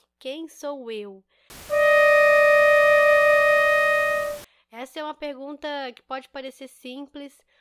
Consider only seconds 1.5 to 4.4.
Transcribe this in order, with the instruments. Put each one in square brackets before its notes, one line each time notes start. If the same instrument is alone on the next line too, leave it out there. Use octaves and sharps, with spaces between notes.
[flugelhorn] D5 [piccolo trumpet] D#5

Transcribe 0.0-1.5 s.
Quem sou eu?